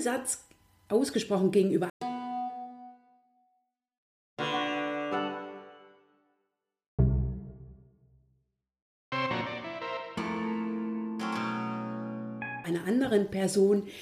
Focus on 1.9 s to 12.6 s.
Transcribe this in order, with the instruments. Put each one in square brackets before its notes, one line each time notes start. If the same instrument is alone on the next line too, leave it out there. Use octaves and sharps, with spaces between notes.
[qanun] B3
[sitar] D3 [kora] F4 F#4 B4
[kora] F#4
G2 A4 F#5
[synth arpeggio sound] C2 C3
[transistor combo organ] C3 C5 C#5 G5 C6 E6
A#2 F3 D4 F#4 C#5 A#5
D5
E4
A#4 C5 E5
[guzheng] F2 A#3 [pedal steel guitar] A3 E4 A#5
[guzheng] F#3 C4 C#4
B2 C#4
[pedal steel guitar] G#5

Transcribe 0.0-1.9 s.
Satz ausgesprochen gegenüber